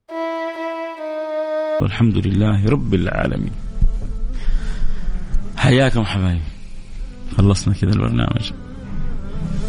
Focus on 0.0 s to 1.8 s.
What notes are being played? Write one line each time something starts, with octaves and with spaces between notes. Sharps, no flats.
E4
E4
D#4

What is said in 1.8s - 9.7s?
والحمد لله رب العالمين. حياكم حبايبي خلصنا كذا البرنامج.